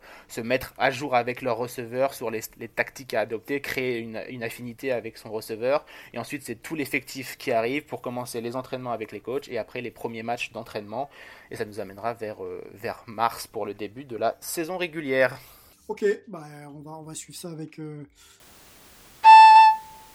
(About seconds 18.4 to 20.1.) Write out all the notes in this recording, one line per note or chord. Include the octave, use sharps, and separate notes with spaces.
A5